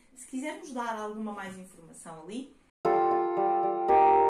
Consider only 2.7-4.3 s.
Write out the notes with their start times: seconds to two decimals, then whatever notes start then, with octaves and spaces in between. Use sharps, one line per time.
2.85 G3 F4 A4
3.11 F4
3.37 G3
3.63 G3
3.88 D#4 G4 A#4